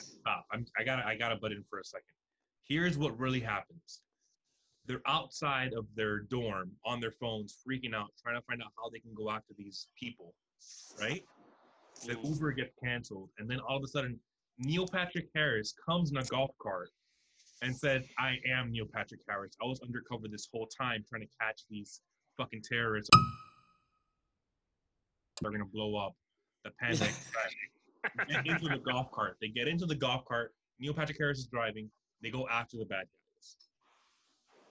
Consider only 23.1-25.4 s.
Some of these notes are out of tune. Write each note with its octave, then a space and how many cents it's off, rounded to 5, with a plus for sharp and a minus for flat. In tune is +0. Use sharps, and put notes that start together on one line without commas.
D#6 +35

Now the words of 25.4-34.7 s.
Are going to blow up the Express." get into the golf cart. They get into the golf cart. Neil Patrick Harris is driving. They go after the bad guys.